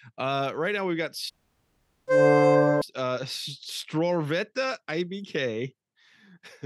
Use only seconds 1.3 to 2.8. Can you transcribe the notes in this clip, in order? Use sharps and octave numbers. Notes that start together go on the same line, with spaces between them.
D3 C5